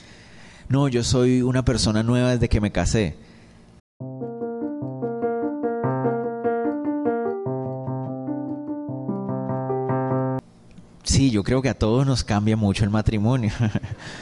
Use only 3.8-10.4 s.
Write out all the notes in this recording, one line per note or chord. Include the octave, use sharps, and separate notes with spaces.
C3
A#3
A#3
D4
C3
A#3
A#3
D4
A#3
C3
A#3
A#3
A#3
D4
D4
A#3
G4
C3
C3
C3
C3
D4
D4
D4
C3
G3
C3
C3
G4
C3
C3